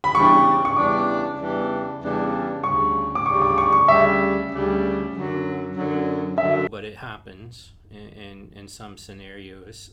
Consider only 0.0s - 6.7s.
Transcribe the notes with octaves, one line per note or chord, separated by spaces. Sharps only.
B5
E2 C#3 E3 G3 D4 C#6
C#6
E2 C#3 E3 G3 D4 D6
E2 C#3 E3 G3 D4
E2 C#3 E3 G3 D4
D2 C#3 G3 C#6
D6
D2 C#3 G3 C#6
D6
C#6
C#6
D2 C#3 G3 E5
D2 C#3 G3
F#2 D3 F#3
F#2 D3 F#3
F#2 D3 F#3 E5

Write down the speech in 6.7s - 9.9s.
but it happens in, in, in some scenarios.